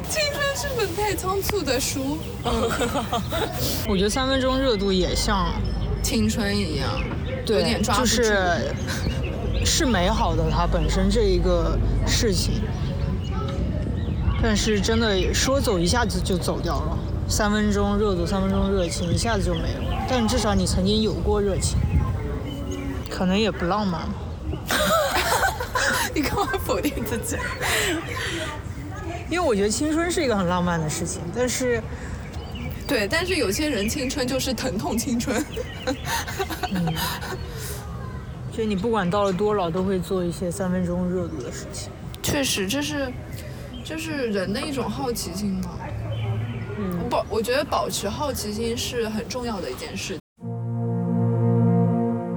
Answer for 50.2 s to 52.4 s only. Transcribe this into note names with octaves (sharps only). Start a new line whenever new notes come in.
A#2 F3 A#3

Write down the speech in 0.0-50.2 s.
青春是本太仓促的书，我觉得三分钟热度也像，青春一样，有点抓不就住。是是美好的，它本身这一个事情，但是真的说走一下子就走掉了。三分钟热度，三分钟热情，一下子就没了。但至少你曾经有过热情，可能也不浪漫。你干嘛否定自己？因为我觉得青春是一个很浪漫的事情，但是对，但是有些人青春就是疼痛青春。就你不管到了多老，都会做一些三分钟热度的事情。确实，这是这是人的一种好奇心嘛。嗯，保我觉得保持好奇心是很重要的一件事情。